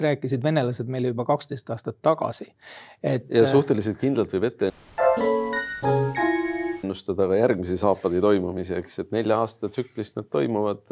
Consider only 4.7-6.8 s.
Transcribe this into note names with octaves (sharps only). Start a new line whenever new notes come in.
C5 D5 E5 F5 A5
A#3 C#4 A4 C#5 B5
F#6 A#6
C3 C#4 G#4 A#4 G#5
E4 F4 G#5 G#6 A#6 C#7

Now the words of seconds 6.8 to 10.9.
ennustada ka järgmisi Zaapadi toimumisi, eks, et nelja aasta tsüklist nad toimuvad